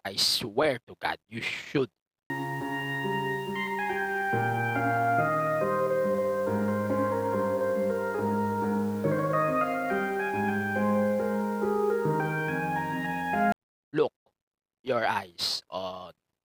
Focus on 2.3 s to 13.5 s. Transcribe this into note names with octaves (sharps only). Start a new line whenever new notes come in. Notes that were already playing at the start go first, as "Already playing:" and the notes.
Already playing: C#3 F4 A#5
C#3
G3
G3
C6
A#5
G#5
G4 G5
A#2
C#4 F5
D#3 D#5
G3 C5
C5
G2
C5
G#2 A#4
C5
C#4 C5
A#4
G2 C5
C5
G2
A#4
G#4
G#2 A#4
G#2
D#3 C#5
C5
C#5
D#5
C4
F5
G3 G5
G#5
G#2
G5
G#3 C5
G#3 A#4
G4 G#4
A#4
D#3
G5
F2 G#5
A#5
F2
G#5
G#3 F5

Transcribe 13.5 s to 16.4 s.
look your eyes on